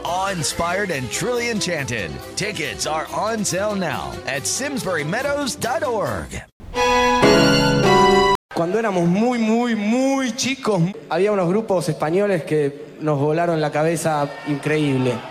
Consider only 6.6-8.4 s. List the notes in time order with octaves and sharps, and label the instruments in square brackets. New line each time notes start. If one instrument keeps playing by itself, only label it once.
[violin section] B3 B4 G#5
[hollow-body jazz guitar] C#3 E3 G#3 [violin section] A5 F6 F#6
[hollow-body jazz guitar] G3 F#4 [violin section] B5